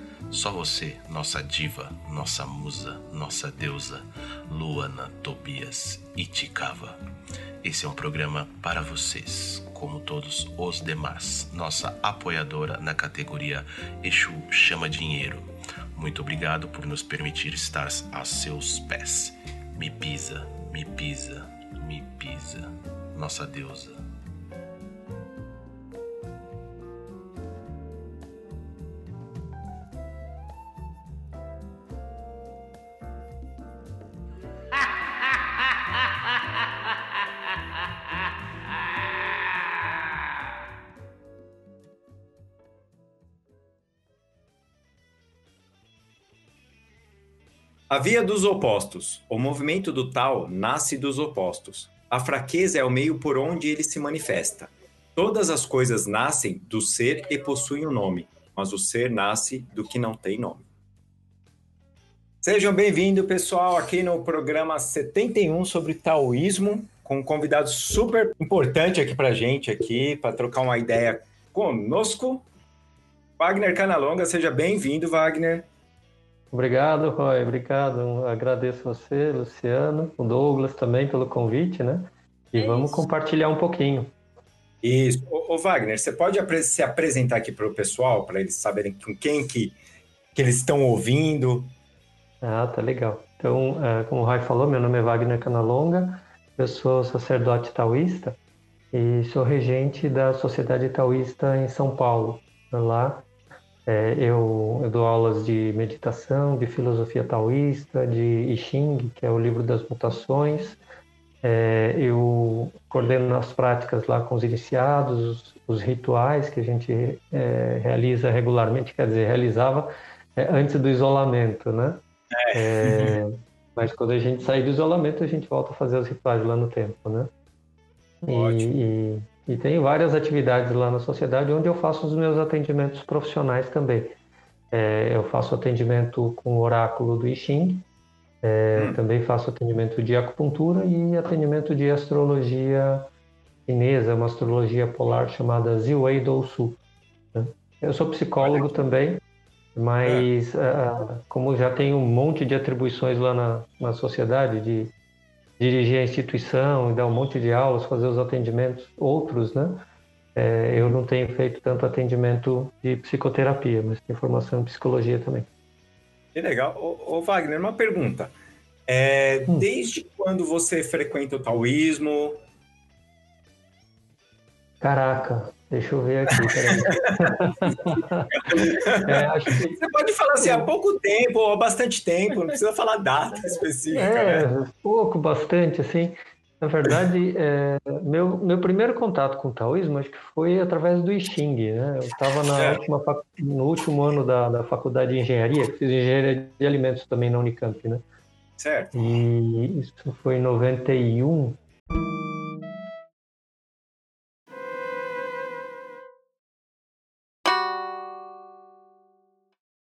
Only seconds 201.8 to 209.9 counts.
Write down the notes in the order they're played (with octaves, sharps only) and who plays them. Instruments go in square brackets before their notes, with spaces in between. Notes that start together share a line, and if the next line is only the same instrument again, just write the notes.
[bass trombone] D#3 [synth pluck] E3 E4 [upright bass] F#3 G#3 [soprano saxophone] D6
[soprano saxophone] E5
[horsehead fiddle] B4 C5
[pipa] G3 F#4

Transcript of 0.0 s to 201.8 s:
Só você, nossa diva, nossa musa, nossa deusa, Luana Tobias Itikava. Esse é um programa para vocês, como todos os demais. Nossa apoiadora na categoria Exu Chama Dinheiro. Muito obrigado por nos permitir estar a seus pés. Me pisa, me pisa, me pisa, nossa deusa. A via dos opostos. O movimento do tal nasce dos opostos. A fraqueza é o meio por onde ele se manifesta. Todas as coisas nascem do ser e possuem um nome, mas o ser nasce do que não tem nome. Sejam bem-vindos, pessoal, aqui no programa 71 sobre taoísmo, com um convidado super importante aqui pra gente aqui, para trocar uma ideia conosco. Wagner Canalonga, seja bem-vindo, Wagner. Obrigado, Roy. Obrigado. Agradeço você, Luciano, o Douglas também pelo convite, né? E É vamos isso. compartilhar um pouquinho. Isso. Ô, ô, Wagner, você pode se apresentar aqui para o pessoal, para eles saberem com quem que, que eles estão ouvindo? Ah, tá legal. Então, é, como o Roy falou, meu nome é Wagner Canalonga, eu sou sacerdote taoísta e sou regente da Sociedade Taoísta em São Paulo. Lá é, eu, eu dou aulas de meditação, de filosofia taoísta, de I Ching, que é o livro das mutações. É, eu coordeno as práticas lá com os iniciados, os, os rituais que a gente é, realiza regularmente, quer dizer, realizava é, antes do isolamento, né? É, mas quando a gente sair do isolamento, a gente volta a fazer os rituais lá no tempo, né? Ótimo. e, e tenho várias atividades lá na sociedade onde eu faço os meus atendimentos profissionais também. É, eu faço atendimento com o oráculo do I Ching, é, Hum. também faço atendimento de acupuntura e atendimento de astrologia chinesa, uma astrologia polar chamada Ziwei Dousu. né? Eu sou psicólogo também, mas ah, como já tenho um monte de atribuições lá na, na sociedade de dirigir a instituição, dar um monte de aulas, fazer os atendimentos outros, né? É, eu não tenho feito tanto atendimento de psicoterapia, mas tenho formação em psicologia também. Que legal. Ô, ô, Wagner, uma pergunta. É, Hum. Desde quando você frequenta o taoísmo? Caraca, deixa eu ver aqui, peraí. é, que Você pode falar assim, há pouco tempo ou há bastante tempo, não precisa falar data específica, né? É, pouco, bastante, assim. Na verdade, é, meu, meu primeiro contato com o taoísmo acho que foi através do I Ching, né? Eu estava É. fac- no último ano da, da faculdade de engenharia, fiz engenharia de alimentos também na Unicamp, né? Certo. E isso foi em 91.